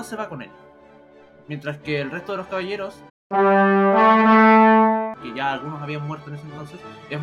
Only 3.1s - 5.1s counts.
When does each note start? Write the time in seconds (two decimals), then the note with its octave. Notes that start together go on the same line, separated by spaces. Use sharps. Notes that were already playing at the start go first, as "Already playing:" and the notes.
3.32 G3
3.93 A3
4.24 A3